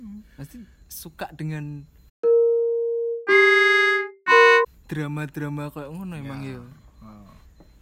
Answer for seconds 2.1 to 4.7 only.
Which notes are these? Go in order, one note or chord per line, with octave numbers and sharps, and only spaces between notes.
A#4
G4 G#4 C7
F#4 A#4 B5 C6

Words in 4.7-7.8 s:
drama-drama kayak ngono emang yo